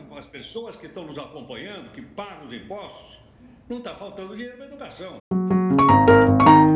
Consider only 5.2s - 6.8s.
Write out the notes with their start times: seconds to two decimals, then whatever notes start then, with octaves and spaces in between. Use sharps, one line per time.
5.31 F#3
5.50 F#3
5.70 C#3
5.79 C#6
5.89 G#1 A#5
6.08 G#1 A#4
6.28 G#1
6.40 C#6
6.46 D#3 A#5